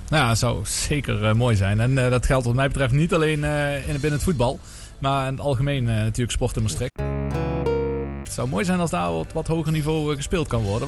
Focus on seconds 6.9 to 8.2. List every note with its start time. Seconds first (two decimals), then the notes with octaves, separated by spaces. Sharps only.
6.99 C#2 G#3
7.31 B2 E3
7.66 A#4